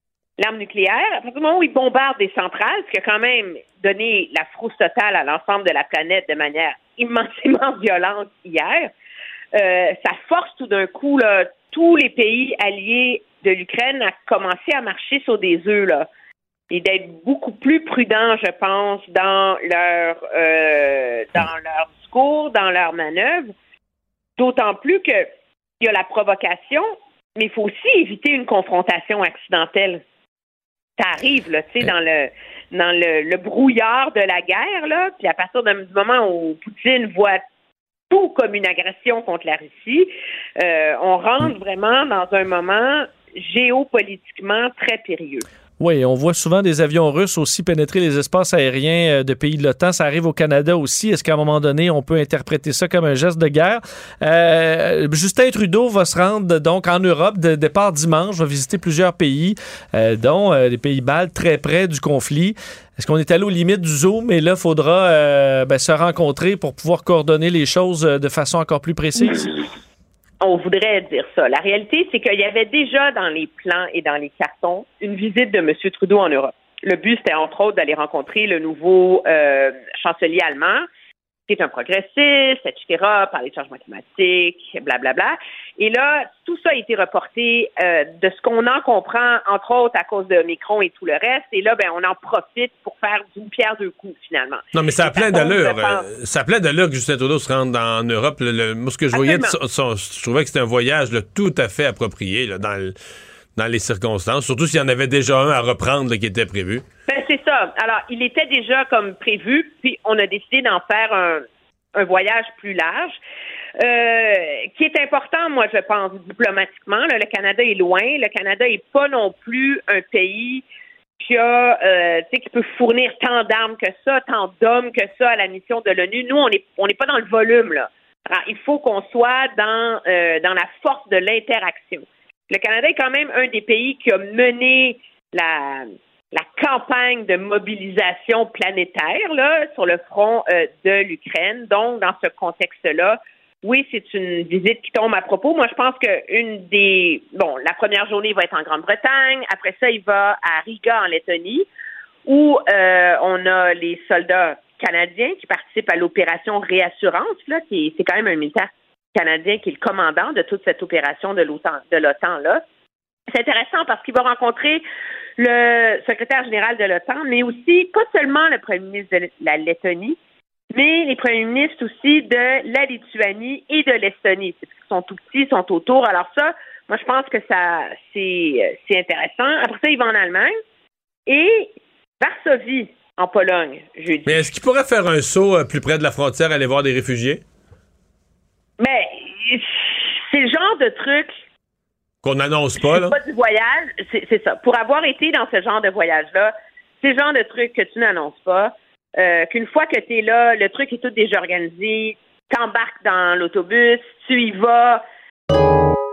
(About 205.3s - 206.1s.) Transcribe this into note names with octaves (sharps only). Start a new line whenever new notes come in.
E2 D3 D#3 G#4 C#5 B5